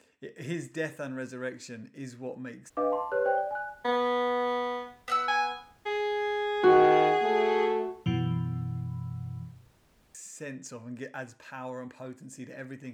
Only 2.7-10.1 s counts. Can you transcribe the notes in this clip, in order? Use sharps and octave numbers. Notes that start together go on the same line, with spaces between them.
D4 B4 D#5 F5 D6
A5 C6
G4 B4 C#5 F#6
C5 D5 G5 F#6
D5
G#5 F#6
B3
B3 F#5 E6
G#5
G#4
D#3 F#4
A3
F#2 B2 E3